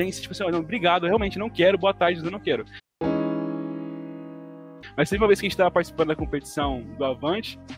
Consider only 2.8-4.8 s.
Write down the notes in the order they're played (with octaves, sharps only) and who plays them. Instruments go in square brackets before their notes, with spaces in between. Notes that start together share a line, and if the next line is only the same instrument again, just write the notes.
[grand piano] E3 G#3 C#4 D#4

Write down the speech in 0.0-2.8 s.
Aí insiste, tipo assim, não, obrigado, eu realmente não quero, boa tarde, eu não quero.